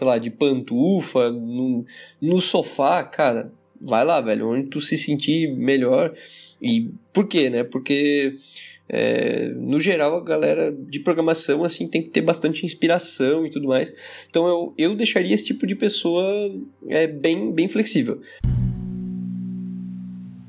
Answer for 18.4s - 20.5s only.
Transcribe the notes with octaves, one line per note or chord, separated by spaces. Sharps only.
B2 F#3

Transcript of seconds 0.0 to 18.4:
lá, de pantufa, no, no sofá, cara, vai lá, velho, onde tu se sentir melhor. E por quê, né? Porque é, no geral, a galera de programação assim tem que ter bastante inspiração e tudo mais. Então eu, eu deixaria esse tipo de pessoa é, bem, bem flexível.